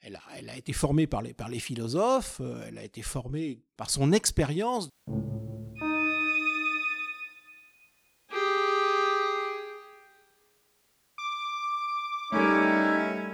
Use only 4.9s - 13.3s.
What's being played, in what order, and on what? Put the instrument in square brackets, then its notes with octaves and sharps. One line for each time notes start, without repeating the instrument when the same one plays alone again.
[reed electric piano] C#2 A2
[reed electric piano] D#4 [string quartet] D#6 A6
[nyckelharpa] G4 G#4
[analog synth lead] D6
[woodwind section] D#3 D#4 E4 [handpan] G3 A3 [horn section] C#4